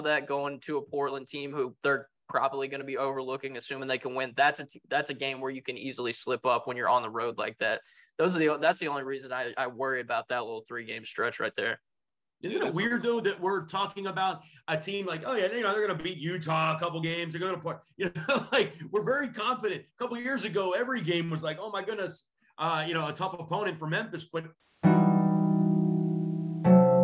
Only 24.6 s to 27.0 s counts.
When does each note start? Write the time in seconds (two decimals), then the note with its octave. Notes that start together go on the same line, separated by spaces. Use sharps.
24.83 E3 G3 D#4 F#4
26.64 C3 F#3 A3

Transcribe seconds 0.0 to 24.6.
of that, going to a Portland team who they're probably going to be overlooking, assuming they can win. That's a t- that's a game where you can easily slip up when you're on the road like that. Those are the that's the only reason I, I worry about that little three game stretch right there. Isn't it weird though that we're talking about a team like, oh yeah, you know they're going to beat Utah a couple games. They're going to play, you know, like we're very confident. A couple years ago, every game was like, oh my goodness, uh, you know, a tough opponent for Memphis. But